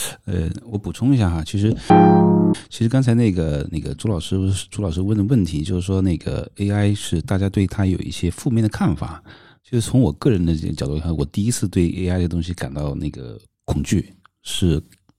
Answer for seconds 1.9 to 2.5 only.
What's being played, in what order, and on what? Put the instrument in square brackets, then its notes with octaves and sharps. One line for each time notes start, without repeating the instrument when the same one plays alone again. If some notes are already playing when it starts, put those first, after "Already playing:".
Already playing: [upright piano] G#2 F3 G#3 [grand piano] G5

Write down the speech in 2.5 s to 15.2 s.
其实刚才那个那个朱老师 朱老师问的问题，就是说那个 AI 是大家对它有一些负面的看法。就是从我个人的角度看，我第一次对 AI 的东西感到那个恐惧，是